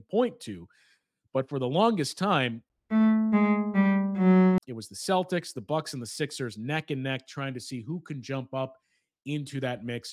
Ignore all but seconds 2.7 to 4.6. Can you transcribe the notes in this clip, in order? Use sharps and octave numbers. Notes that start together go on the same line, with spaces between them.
A3
G#3
G3
F#3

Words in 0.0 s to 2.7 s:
point to, but for the longest time,